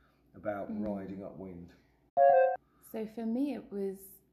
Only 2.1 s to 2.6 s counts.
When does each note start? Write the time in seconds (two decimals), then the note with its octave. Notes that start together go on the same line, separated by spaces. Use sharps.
2.17 C#5 F5
2.29 C5 F#5